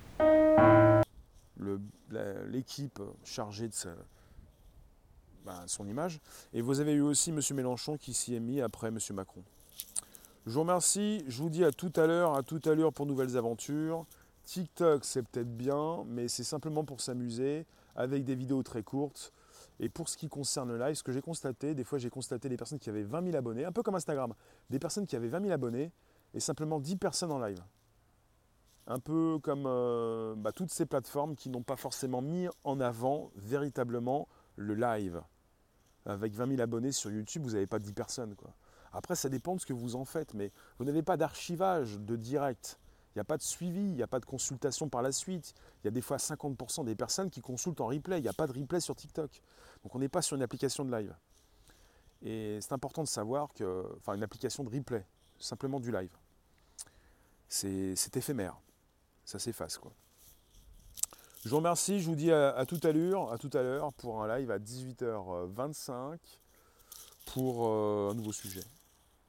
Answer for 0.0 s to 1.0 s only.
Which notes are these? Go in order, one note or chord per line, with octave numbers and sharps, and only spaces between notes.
D#4
A2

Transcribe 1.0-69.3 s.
l'équipe chargée de bah, son image. Et vous avez eu aussi M. Mélenchon qui s'y est mis après M. Macron. Je vous remercie, je vous dis à tout à l'heure, à tout à l'heure pour nouvelles aventures. TikTok, c'est peut-être bien, mais c'est simplement pour s'amuser, avec des vidéos très courtes. Et pour ce qui concerne le live, ce que j'ai constaté, des fois j'ai constaté des personnes qui avaient 20 000 abonnés, un peu comme Instagram, des personnes qui avaient 20 000 abonnés et simplement 10 personnes en live. Un peu comme euh, bah, toutes ces plateformes qui n'ont pas forcément mis en avant véritablement le live. Avec 20 000 abonnés sur YouTube, vous n'avez pas 10 personnes. Quoi. Après, ça dépend de ce que vous en faites, mais vous n'avez pas d'archivage de direct. Il n'y a pas de suivi, il n'y a pas de consultation par la suite. Il y a des fois 50% des personnes qui consultent en replay. Il n'y a pas de replay sur TikTok. Donc on n'est pas sur une application de live. Et c'est important de savoir que, enfin, une application de replay, simplement du live. C'est éphémère. Ça s'efface, quoi. Je vous remercie, je vous dis à, à l'heure, à tout à l'heure pour un live à 18h25 pour euh, un nouveau sujet.